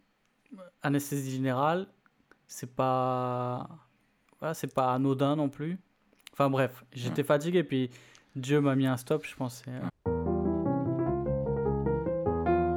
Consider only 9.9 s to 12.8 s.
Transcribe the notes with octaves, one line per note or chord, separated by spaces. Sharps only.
E2 A#4
G3 F4
E3 E4
C3 C#4
C3 E4
E4
C#2 F4
C#2 C5
C#2 A#4
A#4
C#2 G#4
E3 A#4
E3 C5
E2 G#4
F3 F4